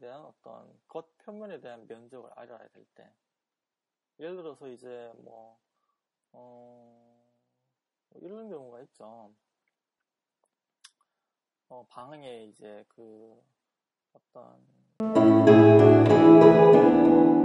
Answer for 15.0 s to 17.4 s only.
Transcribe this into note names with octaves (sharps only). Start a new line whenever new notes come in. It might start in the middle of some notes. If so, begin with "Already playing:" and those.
Already playing: A3
A2 C#4 E4
A2 E4 G#4
D2 D4 F#4
E3 E4 G#4
D2 G#4 B4
E3 B3 D4
D2